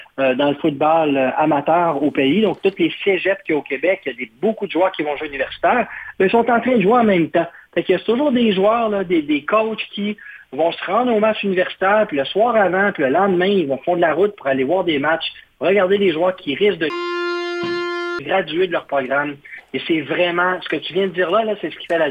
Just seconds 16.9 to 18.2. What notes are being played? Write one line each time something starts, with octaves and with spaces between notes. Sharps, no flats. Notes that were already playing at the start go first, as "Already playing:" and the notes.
Already playing: F4
F4